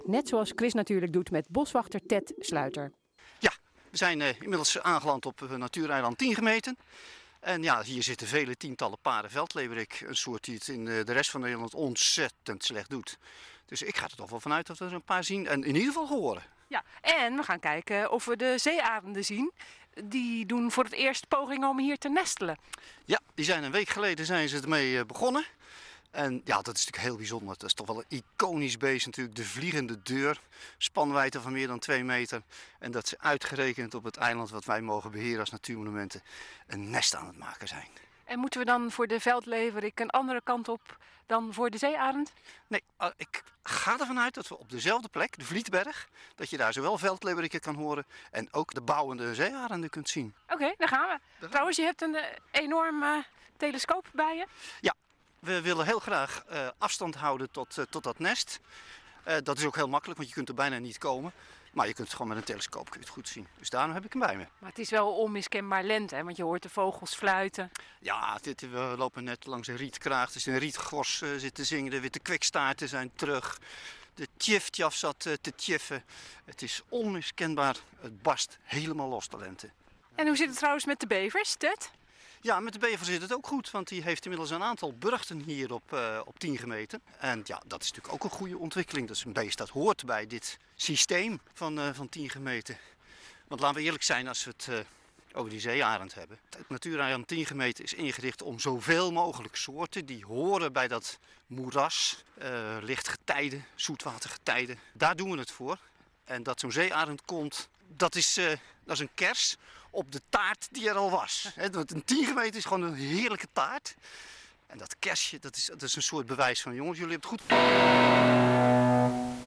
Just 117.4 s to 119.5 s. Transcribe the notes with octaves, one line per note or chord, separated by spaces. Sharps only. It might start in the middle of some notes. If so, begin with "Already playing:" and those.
B2 B4 E5 A#5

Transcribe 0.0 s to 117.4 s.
Net zoals Chris natuurlijk doet met boswachter Ted Sluiter. Ja, we zijn eh, inmiddels aangeland op uh, natuureiland 10 gemeten. En ja, hier zitten vele tientallen paren veldleeuwerik. Een soort die het in eh, de rest van Nederland ontzettend slecht doet. Dus ik ga er toch wel vanuit dat we er een paar zien en in ieder geval horen. Ja, en we gaan kijken of we de zeearenden zien. Die doen voor het eerst pogingen om hier te nestelen. Ja, die zijn een week geleden zijn ze ermee eh, begonnen. En ja, dat is natuurlijk heel bijzonder. Dat is toch wel een iconisch beest natuurlijk. De vliegende deur. Spanwijdte van meer dan 2 meter. En dat ze uitgerekend op het eiland wat wij mogen beheren als natuurmonumenten een nest aan het maken zijn. En moeten we dan voor de veldleverik een andere kant op dan voor de zeearend? Nee, ah, ik ga ervan uit dat we op dezelfde plek, de Vlietberg, dat je daar zowel veldleeuweriken kan horen en ook de bouwende zeearenden kunt zien. Oké, daar gaan we. Trouwens, je hebt een eh, enorm eh, telescoop bij je. Ja, we willen heel graag eh, afstand houden tot, tot dat nest. Dat is ook heel makkelijk, want je kunt er bijna niet komen. Maar je kunt het gewoon met een telescoop kun je het goed zien. Dus daarom heb ik hem bij me. Maar het is wel onmiskenbaar lente, hè? want je hoort de vogels fluiten. Ja, dit, we lopen net langs een rietkraag. Dus een rietgors eh, zit te zingen. De witte kwikstaarten zijn terug. De tjiftjaf zat eh, te tjiffen. Het is onmiskenbaar. Het barst helemaal los, de lente. En hoe zit het trouwens met de bevers, Ted? Ja, met de bever zit het ook goed, want die heeft inmiddels een aantal burchten hier op, eh, op 10 gemeten. En ja, dat is natuurlijk ook een goede ontwikkeling. Dat is een beest dat hoort bij dit systeem van, eh, van 10 gemeten. Want laten we eerlijk zijn als we het eh, over die zeearend hebben. Het natuureiland 10 gemeten is ingericht om zoveel mogelijk soorten die horen bij dat moeras, lichtgetijden, zoetwatergetijden. Daar doen we het voor. En dat zo'n zeearend komt, dat is, dat is een kers op de taart die er al was. Want een 10 gemeten is gewoon een heerlijke taart. En dat kersje, dat is, dat is een soort bewijs van jongens, jullie hebben het